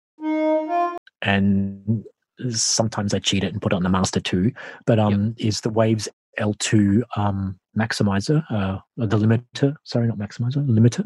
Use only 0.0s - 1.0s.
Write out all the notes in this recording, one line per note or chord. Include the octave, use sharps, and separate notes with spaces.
D#4
F4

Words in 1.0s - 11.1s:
and sometimes I cheat it and put it on the master too. But um, is the Waves L2 um maximizer, uh, the limiter? Sorry, not maximizer, limiter.